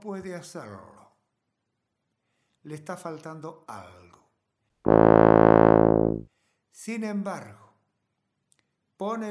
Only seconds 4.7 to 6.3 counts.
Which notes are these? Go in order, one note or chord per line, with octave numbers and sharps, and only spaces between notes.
A1